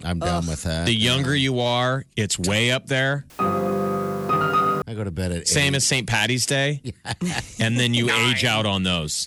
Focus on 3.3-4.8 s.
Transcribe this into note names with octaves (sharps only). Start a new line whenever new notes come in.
G1 G2 F3 D#6
G1 G2 D#3 D#6
F6
D#6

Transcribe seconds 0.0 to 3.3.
I'm done with that. The younger you are, it's way up there.